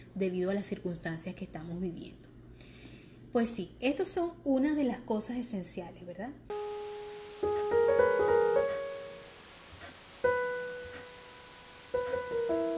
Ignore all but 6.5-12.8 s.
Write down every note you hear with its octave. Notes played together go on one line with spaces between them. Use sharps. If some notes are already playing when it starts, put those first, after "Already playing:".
Already playing: G#4
G#4
A#4
C#5
B4
G#4
A#4
C#5
B4
B4
B4
A#4
E4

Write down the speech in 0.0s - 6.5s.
debido a las circunstancias que estamos viviendo. Pues sí, estas son una de las cosas esenciales, ¿verdad?